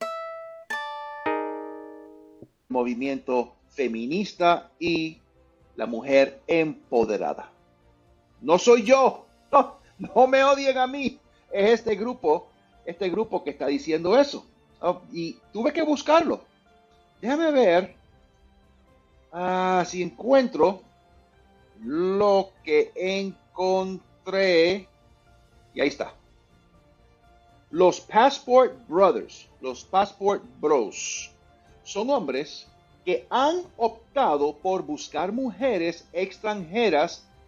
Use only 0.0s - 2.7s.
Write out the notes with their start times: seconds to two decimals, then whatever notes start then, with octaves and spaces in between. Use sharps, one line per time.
0.01 E5
0.70 D5 A5
1.26 D#4 G#4 A#4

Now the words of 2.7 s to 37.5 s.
movimiento feminista y la mujer empoderada. No soy yo, no, no me odien a mí, es este grupo, este grupo que está diciendo eso. y tuve que buscarlo. Déjame ver ah, si encuentro lo que encontré. Y ahí está. Los Passport Brothers, los Passport Bros, son hombres que han optado por buscar mujeres extranjeras,